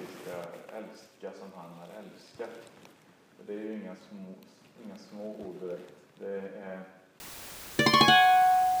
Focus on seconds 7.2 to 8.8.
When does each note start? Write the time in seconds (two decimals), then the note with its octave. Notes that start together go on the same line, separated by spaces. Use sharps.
7.79 D5
7.86 C6
7.93 C#6
8.01 G#5
8.08 F#5